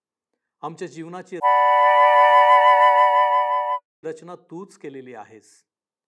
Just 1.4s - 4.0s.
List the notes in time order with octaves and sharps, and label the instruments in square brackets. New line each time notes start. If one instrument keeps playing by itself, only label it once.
[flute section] D5 F#5 A5 B5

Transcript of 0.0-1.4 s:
आमच्या जीवनाची